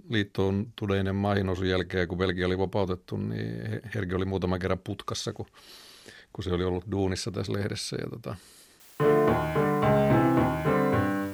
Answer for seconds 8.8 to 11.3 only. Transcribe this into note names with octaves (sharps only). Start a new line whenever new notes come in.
D3 F3 A3
D#2
D3 G3
C#2
C3 E3
D#2
D3 G3 C4
G2